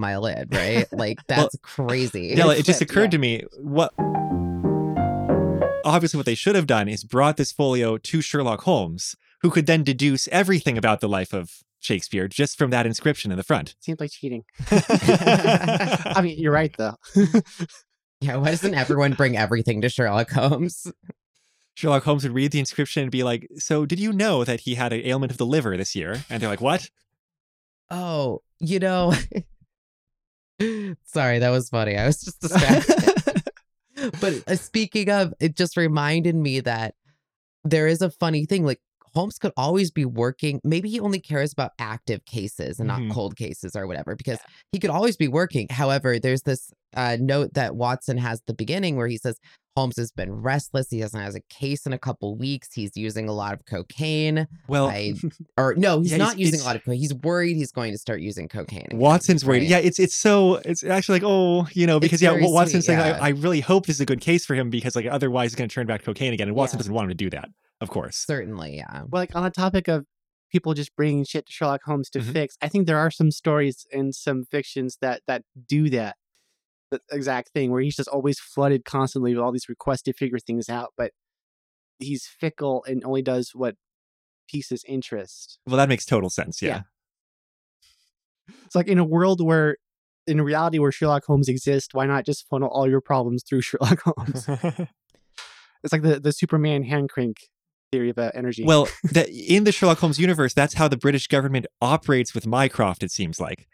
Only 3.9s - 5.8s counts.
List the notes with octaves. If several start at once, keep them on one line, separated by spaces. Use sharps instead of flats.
D#3 G3 G#5
G5
F2
D#3 G3
G1 F5
F2 D#3 G3 C#5
C#5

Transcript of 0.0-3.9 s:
my lid, right? Like, Well, that's crazy. Della, it just occurred yeah. to me what